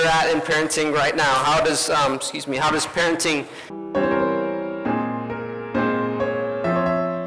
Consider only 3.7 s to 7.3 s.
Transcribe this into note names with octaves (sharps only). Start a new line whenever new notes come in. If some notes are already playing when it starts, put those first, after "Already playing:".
Already playing: E3 G3
E3 G3 C4 C#5
C5
A#4
C5
A#2 G#3 C4 G#4
A#4
A#2 G#3 C4 C5
C#5
F3 C4 E5
C#5
E5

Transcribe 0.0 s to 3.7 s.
at in parenting right now? How does, um, excuse me, how does parenting